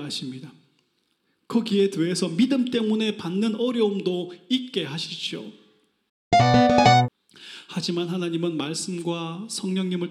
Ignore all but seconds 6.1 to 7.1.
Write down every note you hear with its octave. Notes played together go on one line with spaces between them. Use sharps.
F5
B2 D5 F#5
B3
B3
G#5
B2 D5 F#5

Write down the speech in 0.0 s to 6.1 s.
하십니다. 거기에 더해서 믿음 때문에 받는 어려움도 있게 하시죠.